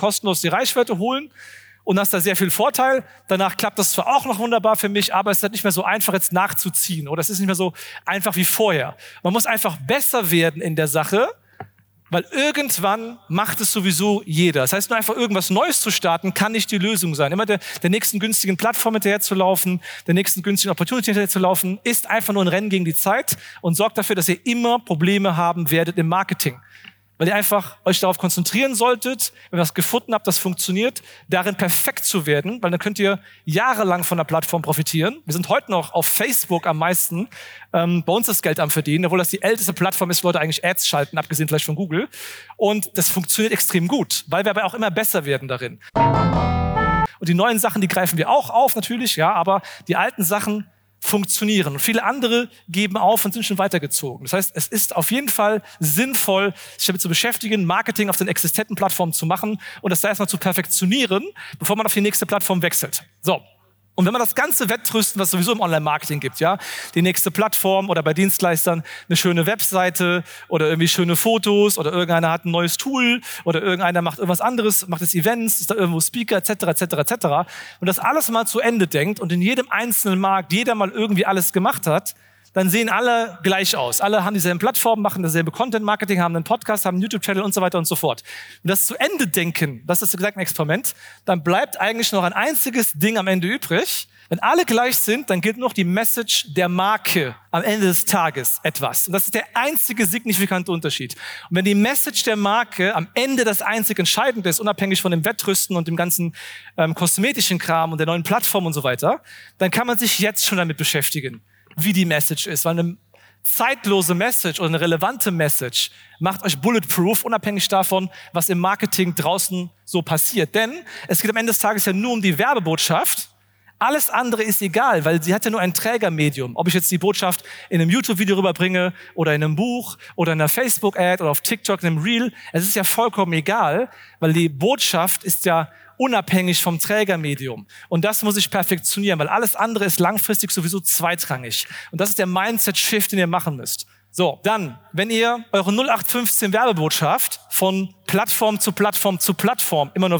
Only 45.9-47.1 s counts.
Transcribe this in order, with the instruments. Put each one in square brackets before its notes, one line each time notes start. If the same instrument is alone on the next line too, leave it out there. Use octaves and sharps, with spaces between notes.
[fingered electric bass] A2 C#3 [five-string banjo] A3 A#4
[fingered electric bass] A1 F2 [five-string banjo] A4 C5
[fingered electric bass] E1 [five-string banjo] G3 B3
[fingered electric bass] F1 D#2 [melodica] A4